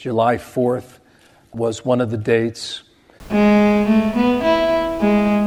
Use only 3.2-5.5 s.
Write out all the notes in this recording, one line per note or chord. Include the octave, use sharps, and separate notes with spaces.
G#3
A3
B3
E4
G#3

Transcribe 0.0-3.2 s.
July 4th was one of the dates